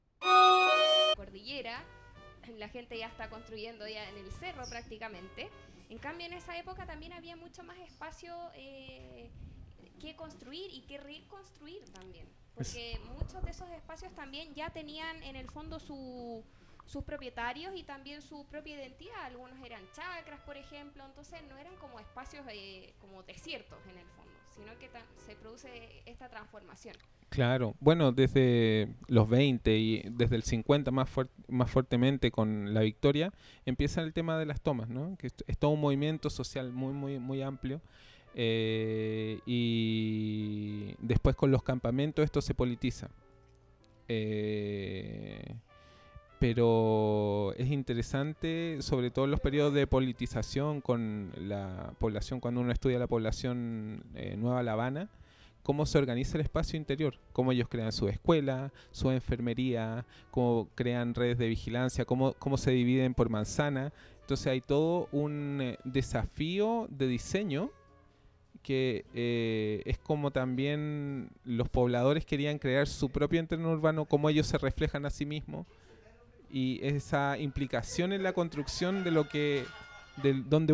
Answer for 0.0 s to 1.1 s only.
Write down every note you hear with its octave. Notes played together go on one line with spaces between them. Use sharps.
F#4 D#6
D#5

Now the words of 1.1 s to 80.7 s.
cordillera. La gente ya está construyendo ya en el cerro prácticamente. En cambio, en esa época también había mucho más espacio eh, que construir y que reconstruir también. Porque muchos de esos espacios también ya tenían en el fondo su, sus propietarios y también su propia identidad. Algunos eran chacras, por ejemplo, entonces no eran como espacios eh, como desiertos en el fondo, sino que se produce esta transformación. Claro, bueno, desde los 20 y desde el 50 más, fuer- más fuertemente con la victoria, empieza el tema de las tomas, ¿no? Que es todo un movimiento social muy, muy, muy amplio. eh, y después con los campamentos esto se politiza. Eh, pero es interesante, sobre todo en los periodos de politización con la población, cuando uno estudia la población eh, Nueva La Habana, cómo se organiza el espacio interior, cómo ellos crean su escuela, su enfermería, cómo crean redes de vigilancia, cómo, cómo se dividen por manzana. Entonces hay todo un eh, desafío de diseño que eh, es como también los pobladores querían crear su propio entorno urbano, cómo ellos se reflejan a sí mismos y esa implicación en la construcción de lo que de donde